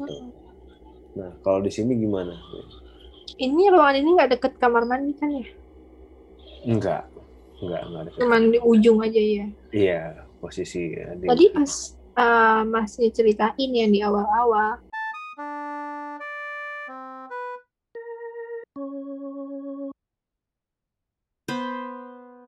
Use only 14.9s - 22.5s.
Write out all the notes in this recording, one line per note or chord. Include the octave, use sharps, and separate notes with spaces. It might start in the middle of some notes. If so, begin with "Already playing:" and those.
A5
D#6
D4
D5
C4
B4
A#4
C#4
B3 C5 B5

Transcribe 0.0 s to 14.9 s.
Hmm. Nah kalau di sini gimana? Ini ruangan ini nggak deket kamar mandi kan ya? Enggak, enggak enggak deket. Cuman di ujung aja ya? Iya posisi. Ya, Tadi pas uh, masih ceritain ya di awal-awal.